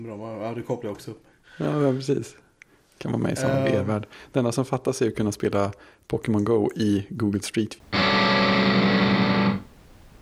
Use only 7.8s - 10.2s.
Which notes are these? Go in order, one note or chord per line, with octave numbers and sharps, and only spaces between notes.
G2 B2 F#3 A3 C#4 D4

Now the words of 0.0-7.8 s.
med dem. Ja, det kopplar också upp. Ja, ja, precis. Kan vara med i samma Eh. VR-värld. Det enda som fattas är att kunna spela Pokémon Go i Google Street